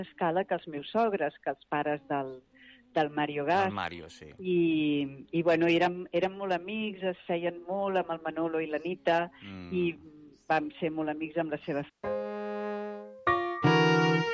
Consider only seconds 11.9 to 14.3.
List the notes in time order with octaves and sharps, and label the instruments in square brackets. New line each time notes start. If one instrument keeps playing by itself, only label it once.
[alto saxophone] G#3 [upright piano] C5
[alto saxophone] F4 [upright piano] C#6 D6 A#6
[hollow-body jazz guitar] D3 E3 [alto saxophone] F#4 [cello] A#4